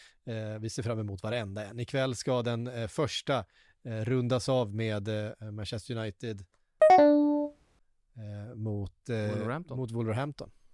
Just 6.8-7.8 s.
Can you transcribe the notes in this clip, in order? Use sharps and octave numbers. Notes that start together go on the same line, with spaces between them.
D#5
F#4
D4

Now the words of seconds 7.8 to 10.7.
eh, mot, eh, Wolverhampton. mot Wolverhampton.